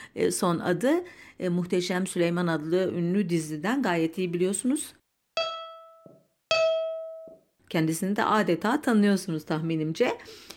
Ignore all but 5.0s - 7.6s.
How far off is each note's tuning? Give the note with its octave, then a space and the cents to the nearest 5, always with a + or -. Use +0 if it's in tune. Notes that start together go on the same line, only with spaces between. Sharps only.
E5 -10
E5 -30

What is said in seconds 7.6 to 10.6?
Kendisini de adeta tanıyorsunuz tahminimce.